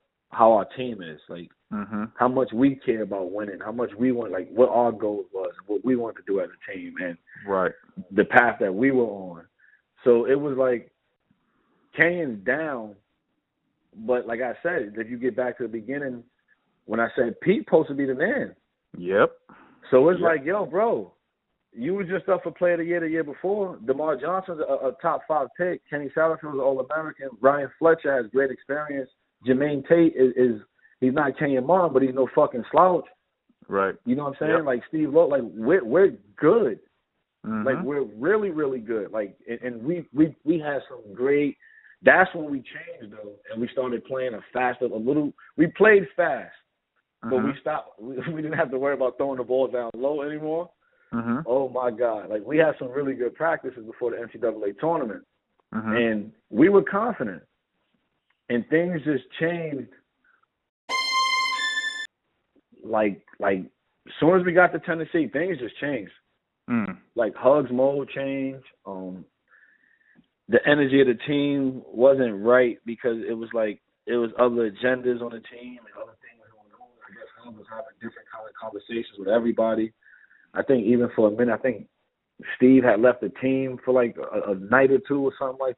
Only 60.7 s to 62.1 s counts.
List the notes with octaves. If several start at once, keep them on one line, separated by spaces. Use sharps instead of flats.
C6
A6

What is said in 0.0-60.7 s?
how our team is, like Mhm. how much we care about winning, how much we want, like what our goal was, what we wanted to do as a team, and Right. the path that we were on. So it was like Kenyon's down, but like I said, if you get back to the beginning, when I said Pete supposed to be the man, Yep. so it's Yep. like, yo, bro, you was just up for Player of the Year the year before. DerMarr Johnson's a, a top five pick. Kenny Satterfield's an All American. Ryan Fletcher has great experience. Jermaine Tate is, is he's not Kenyon Martin, but he's no fucking slouch. Right. You know what I'm saying? Yep. Like Steve Lowe, like we're we're good. Mhm. Like we're really, really good. Like and, and we we we had some great. That's when we changed though, and we started playing a faster, a little. We played fast, but we Mhm. stopped. We, we didn't have to worry about throwing the ball down low anymore. Mhm. Oh my God! Like we had some really good practices before the NCAA tournament, Mhm. and we were confident. And things just changed.